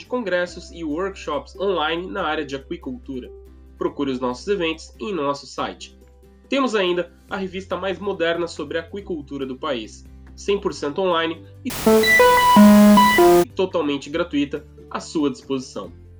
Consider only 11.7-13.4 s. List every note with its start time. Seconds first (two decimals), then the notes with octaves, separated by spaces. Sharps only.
11.86 A3
12.03 B6
12.19 B4
12.37 B5
12.56 G#3
12.97 B5
13.18 F3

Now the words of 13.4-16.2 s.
totalmente gratuita à sua disposição.